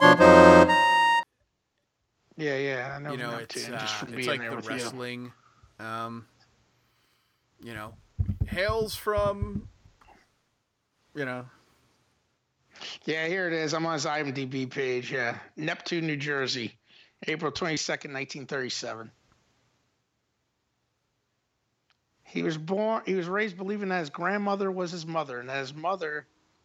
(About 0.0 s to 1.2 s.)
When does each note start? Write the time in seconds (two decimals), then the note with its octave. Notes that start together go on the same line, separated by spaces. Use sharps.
0.01 B2 F3 D4 C#5 C6
0.19 F2 F3 F#3 D#4 C5
0.68 A#5